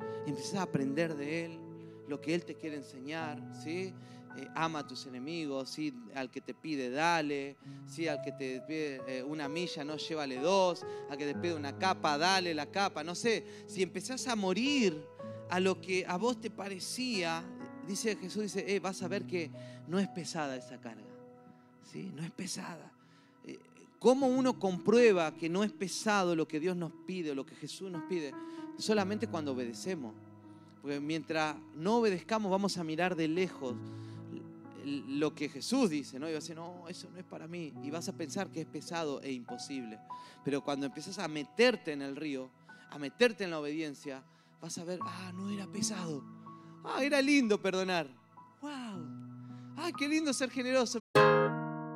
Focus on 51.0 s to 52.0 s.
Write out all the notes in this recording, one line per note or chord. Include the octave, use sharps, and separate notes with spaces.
D#3 A#3 G#4 C5